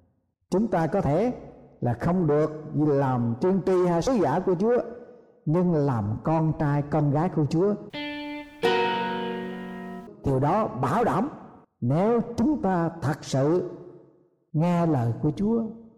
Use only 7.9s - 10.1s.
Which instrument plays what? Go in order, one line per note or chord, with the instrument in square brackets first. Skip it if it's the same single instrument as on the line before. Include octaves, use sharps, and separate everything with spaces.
[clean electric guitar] D4
[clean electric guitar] F#3 A#3 B4 [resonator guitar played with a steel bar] F#4 A#4